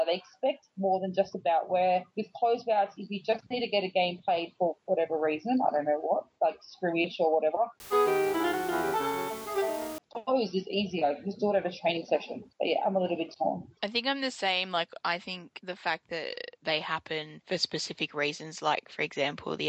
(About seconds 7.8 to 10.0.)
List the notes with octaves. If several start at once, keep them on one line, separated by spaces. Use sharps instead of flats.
B3 G#4
D#3 G4
G#2
G#2 E4
F4
F3 F#4
E2 F4
C#3 G4
A4
C#3
A4
F#3
A3
A3 G#4
G4
A3 D#4
A#3